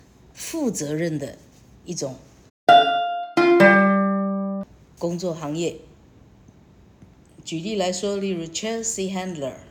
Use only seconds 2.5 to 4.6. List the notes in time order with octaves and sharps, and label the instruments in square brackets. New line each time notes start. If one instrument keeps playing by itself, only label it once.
[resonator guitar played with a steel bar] F5
F4
G3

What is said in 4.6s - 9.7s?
工作行业，举例来说，例如 Chelsea Handler